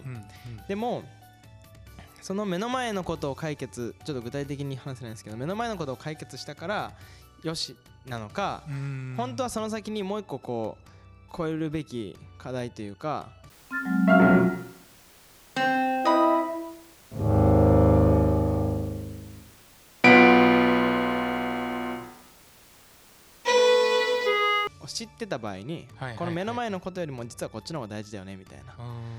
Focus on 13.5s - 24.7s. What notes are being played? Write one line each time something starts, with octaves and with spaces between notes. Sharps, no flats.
C4 F6 A6
F#3 G#3
C#4 F#4 E5 F5 F6
B1 F3 F#3 F4
C4
E4 D#5 B5
G#1 D#2
B1 B3 F4 F#5 B6 D7
A3 B4
G#4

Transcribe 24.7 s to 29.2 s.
知ってた場合にこの目の前のことよりも実はこっちの方が大事だよねみたいな。